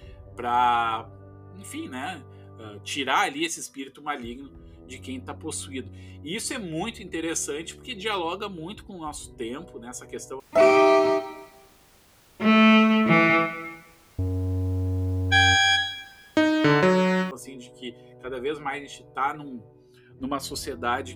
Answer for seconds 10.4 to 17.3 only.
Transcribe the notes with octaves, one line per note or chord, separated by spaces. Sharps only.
D#4 G4 E5
A3
E3
F#2
G5 G#6
D#4
D3
F#3